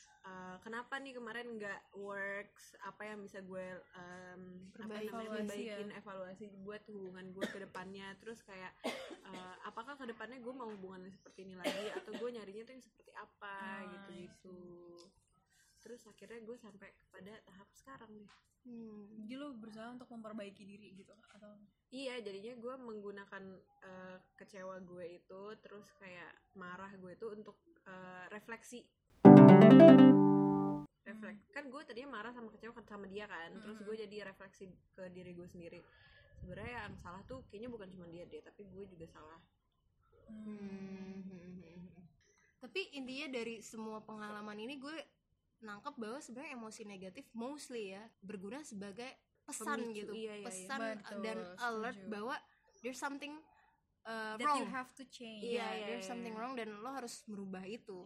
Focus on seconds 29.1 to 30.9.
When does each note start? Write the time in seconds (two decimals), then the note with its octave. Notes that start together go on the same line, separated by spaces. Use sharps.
29.25 B2 D3 G3 D4
29.37 C3
29.48 F#3
29.61 A3
29.70 C4
29.80 E4
29.88 C4
29.98 C4